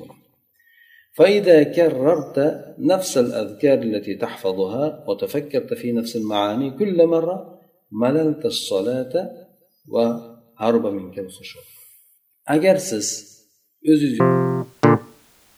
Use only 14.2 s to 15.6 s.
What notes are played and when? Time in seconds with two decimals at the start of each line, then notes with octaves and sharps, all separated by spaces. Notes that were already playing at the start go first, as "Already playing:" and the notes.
Already playing: C3 F3
14.83 A#2 D3